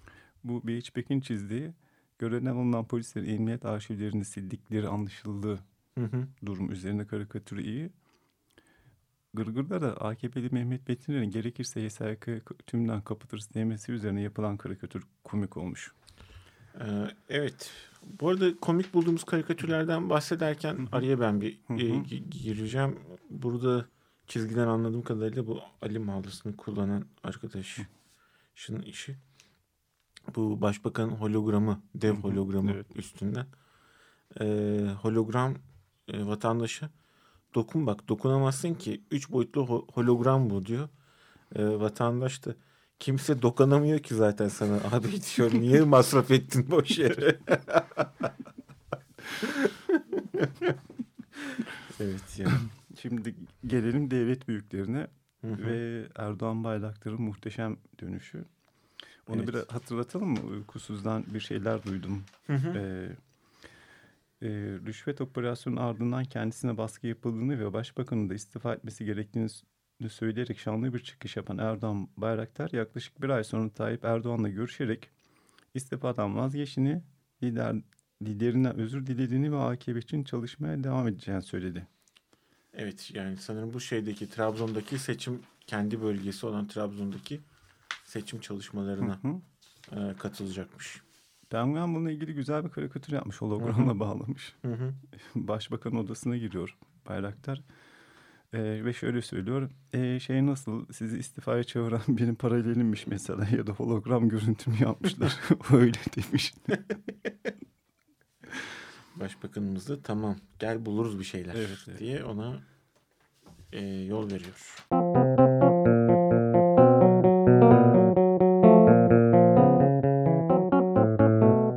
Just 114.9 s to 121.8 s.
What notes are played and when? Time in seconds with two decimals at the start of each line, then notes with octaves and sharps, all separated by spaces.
114.92 F3 C4
115.15 C3 B3
115.38 C3 C4
115.61 F3 C#4
115.86 A#2
116.09 F3
116.31 A#2
116.54 F3
116.77 B2 C4
117.01 F#3
117.24 F#3
117.47 B2
117.62 A#3
117.71 A#2 B3
117.94 F#3
118.17 F#3
118.40 F#3
118.63 F3 A3
118.87 A#2
119.11 A#2
119.33 F3
119.57 C#3 B3
119.80 C#3
120.03 C#3
120.26 E3
120.50 F#3 C4
120.72 F#3 C#4
120.96 A2 C4
121.19 A2 C#4
121.42 B2 A3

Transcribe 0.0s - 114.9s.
bu B.H. Beck'in çizdiği görevden alınan polislerin emniyet arşivlerini sildikleri anlaşıldığı Hı hı. durum üzerine karikatürü iyi. Gırgır'da da AKP'li Mehmet Betinler'in gerekirse YSK tümden kapatırız demesi üzerine yapılan karikatür komik olmuş. Ee, evet. Bu arada komik bulduğumuz karikatürlerden bahsederken araya ben bir Hı hı. e, gi- gireceğim. Burada çizgiden anladığım kadarıyla bu Ali mağlasını kullanan arkadaşın işi. Bu başbakanın hologramı, dev Hı hologramı evet. üstünden. Ee, hologram e, vatandaşa dokun bak dokunamazsın ki. Üç boyutlu ho- hologram bu diyor. Ee, vatandaş da kimse dokunamıyor ki zaten sana. Abi diyor niye masraf ettin boş yere? evet ya. Şimdi gelelim devlet büyüklerine Hı hı. ve Erdoğan Bayraktar'ın muhteşem dönüşü. Onu Evet. biraz hatırlatalım mı? Uykusuzdan bir şeyler duydum. Hı hı. Ee, e, rüşvet operasyonun ardından kendisine baskı yapıldığını ve başbakanın da istifa etmesi gerektiğini söyleyerek şanlı bir çıkış yapan Erdoğan Bayraktar yaklaşık bir ay sonra Tayyip Erdoğan'la görüşerek istifadan vazgeçtiğini, lider, liderinden özür dilediğini ve AKP için çalışmaya devam edeceğini söyledi. Evet yani sanırım bu şeydeki Trabzon'daki seçim kendi bölgesi olan Trabzon'daki seçim çalışmalarına Hı hı. e, katılacakmış. Penguen bununla ilgili güzel bir karikatür yapmış. Hologramla bağlamış. Hı hı. Başbakan odasına giriyor Bayraktar. Ee, ve şöyle söylüyor. "Ee, şey nasıl sizi istifaya çağıran benim paralelimmiş mesela ya da hologram görüntümü yapmışlar. Öyle demiş. Başbakanımız da tamam gel buluruz bir şeyler Evet, evet. diye ona e, yol veriyor.